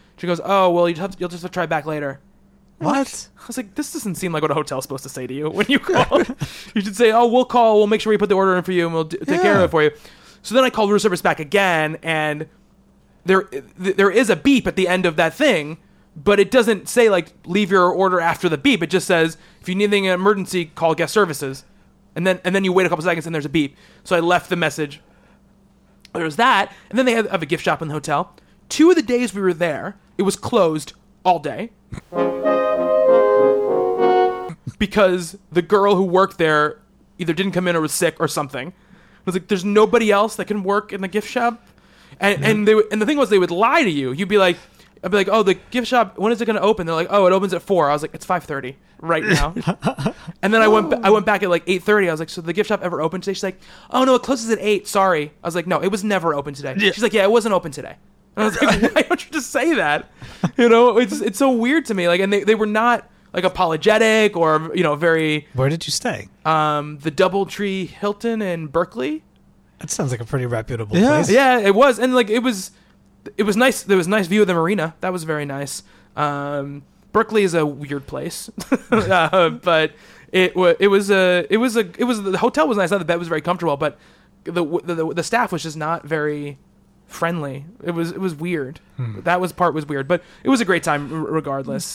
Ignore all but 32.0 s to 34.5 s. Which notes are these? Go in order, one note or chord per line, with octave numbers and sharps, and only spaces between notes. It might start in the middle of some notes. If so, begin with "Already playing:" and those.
F3 G#3 C#4
F3 G#3 C#4 C5 D#5
F3 C4 C5 D#5
F3 A#3 C#4 G#4 C5
C3 D#3 G#3 C#4
C3 D#3 G#3 C#4 F#4 A#4
F3 A#3 C#4 F#4 A#4